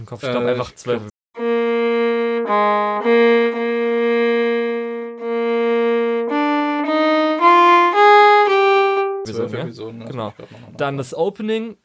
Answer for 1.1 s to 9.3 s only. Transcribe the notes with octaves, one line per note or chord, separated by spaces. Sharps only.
A#3
G#3
A#3
A#3
A#3
D4
D#4
F4
G#4
G4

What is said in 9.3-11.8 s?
Episoden. ja? Episoden, lass Genau. mich grad noch mal Dann das Opening